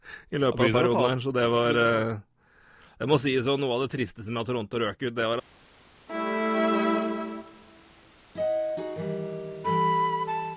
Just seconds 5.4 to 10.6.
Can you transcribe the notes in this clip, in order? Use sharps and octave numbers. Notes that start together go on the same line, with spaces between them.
G3 A3 E4 E5
E4 D#5 F#5
D#4 F#4 G#4
D#3 E3 G3
E3 G3 A4 B5
A5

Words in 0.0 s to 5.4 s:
i løpet av perioden her, så det var eh, Jeg må si sånn, Noe av det tristeste med at Toronto røk ut, det var